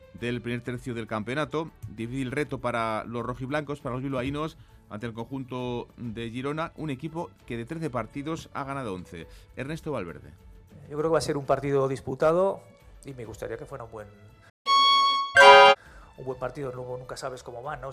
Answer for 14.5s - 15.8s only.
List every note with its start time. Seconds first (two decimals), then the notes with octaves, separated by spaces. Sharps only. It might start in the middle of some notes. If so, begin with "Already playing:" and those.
14.67 C#6
15.37 G#4 C#5 F5 G5 B5 G6